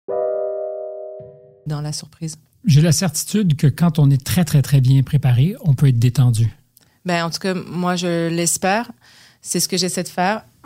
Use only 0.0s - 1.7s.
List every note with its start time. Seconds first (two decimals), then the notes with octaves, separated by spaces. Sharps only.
0.08 G4 B4 D5 D#5 F5